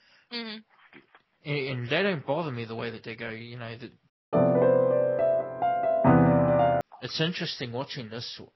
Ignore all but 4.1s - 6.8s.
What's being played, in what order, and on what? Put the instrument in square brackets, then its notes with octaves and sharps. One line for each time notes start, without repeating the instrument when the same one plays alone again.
[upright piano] C3 F3 B3 E4 A4 [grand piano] D5
[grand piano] B4
C5
D5
E5
E5
F5
E5
[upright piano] E2 C3 E3 B3 [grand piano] D5
[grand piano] D5
D5
F5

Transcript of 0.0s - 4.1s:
Mm. and, and they don't bother me the way that they go. You know, that